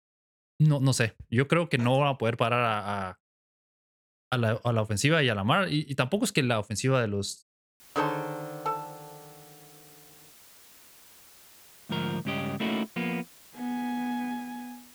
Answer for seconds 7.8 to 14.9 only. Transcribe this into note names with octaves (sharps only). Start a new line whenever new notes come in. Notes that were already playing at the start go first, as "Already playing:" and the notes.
D3 D#3 G#4 C5 C#5 A5
F3 A4 A5
D2 G#2 F3 A#4
C#2 G2 C#4 G4 D#5
A3 A#3 C#4 D#4 E4 F#4
F3 A#3 B3
B3 G#5